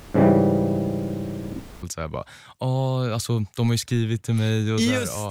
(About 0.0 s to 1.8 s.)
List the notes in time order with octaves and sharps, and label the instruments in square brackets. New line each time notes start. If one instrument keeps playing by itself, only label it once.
[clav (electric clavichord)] G#2 C#3 E3 G3